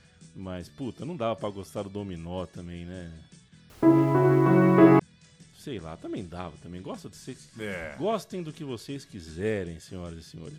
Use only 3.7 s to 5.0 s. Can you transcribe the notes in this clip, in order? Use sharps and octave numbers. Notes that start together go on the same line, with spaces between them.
C#3 E4 G#4
C#3 F#4
F#3 F#4
C#3 E4 G#4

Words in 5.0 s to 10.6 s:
Sei lá, também dava, também. Gosta de ser. É. Gostem do que vocês quiserem, senhoras e senhores.